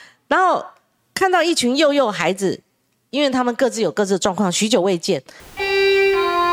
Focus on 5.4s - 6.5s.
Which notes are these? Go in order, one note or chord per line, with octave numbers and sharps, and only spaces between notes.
G4
F4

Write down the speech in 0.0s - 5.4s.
然后看到一群幼幼孩子因为他们各自有各自的状况，许久未见，